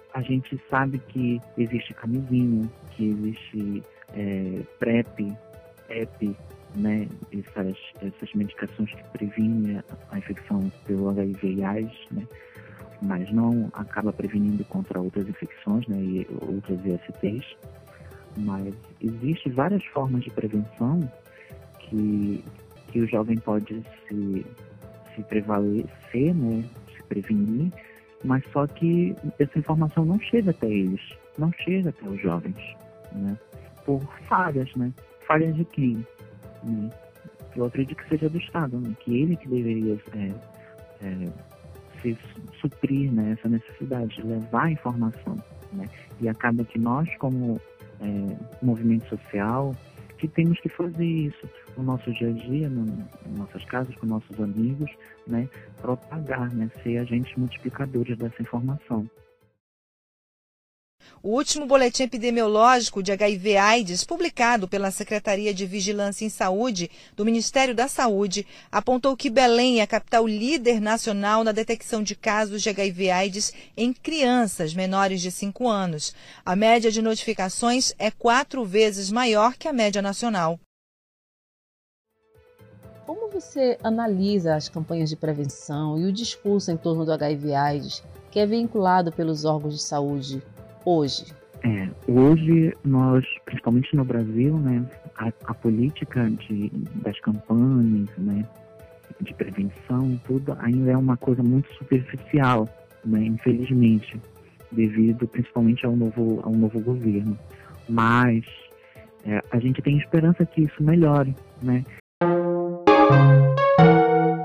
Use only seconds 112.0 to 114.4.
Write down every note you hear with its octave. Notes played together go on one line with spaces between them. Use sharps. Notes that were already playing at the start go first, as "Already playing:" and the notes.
F3
D#4 G#4 C#5 G#5 D6
C#3 C5
C#5
E3 A#4 F#5